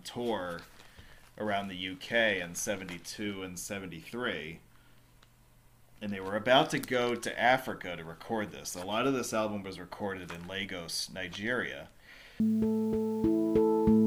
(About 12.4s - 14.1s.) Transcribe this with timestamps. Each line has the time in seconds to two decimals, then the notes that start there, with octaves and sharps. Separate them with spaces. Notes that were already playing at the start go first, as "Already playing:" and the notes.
Already playing: A3
12.62 A4
12.93 A4
13.24 E4
13.56 A4
13.87 A3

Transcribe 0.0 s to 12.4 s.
tour around the UK in 72 and 73. And they were about to go to Africa to record this. A lot of this album was recorded in Lagos, Nigeria.